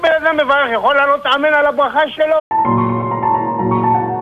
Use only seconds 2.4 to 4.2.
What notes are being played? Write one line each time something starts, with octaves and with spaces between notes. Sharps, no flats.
A5
A#5
A#2 F#3 C6
C#6
C6
C6
A#5
A5
A#5
A#2 F#3 A#5
C#6
A5
F#5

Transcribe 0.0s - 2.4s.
בן אדם מברך, יכול לעלות אמן על הברכה שלו